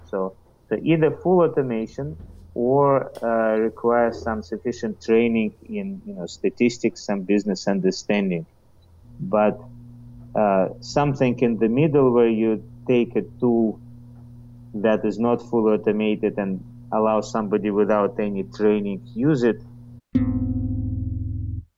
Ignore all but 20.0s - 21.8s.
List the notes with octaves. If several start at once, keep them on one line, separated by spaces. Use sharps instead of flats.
E1 G#2 B3 C4